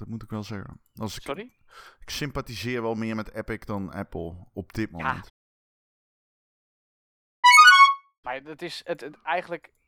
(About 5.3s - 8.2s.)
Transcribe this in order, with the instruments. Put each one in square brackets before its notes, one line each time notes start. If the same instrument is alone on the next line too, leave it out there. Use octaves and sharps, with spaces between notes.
[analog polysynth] B5
C#7
D#6
F#6
C#6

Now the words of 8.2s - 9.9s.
maar het is het, het eigenlijk...